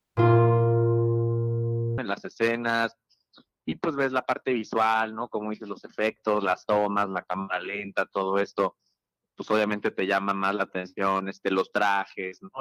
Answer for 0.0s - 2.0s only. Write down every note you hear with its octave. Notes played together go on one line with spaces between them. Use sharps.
A#2 F4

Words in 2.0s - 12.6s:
En las escenas, y pues ves la parte visual, ¿no? Como dices, los efectos, las tomas, la cámara lenta, todo esto, pues obviamente te llama más la atención, este, los trajes, ¿no?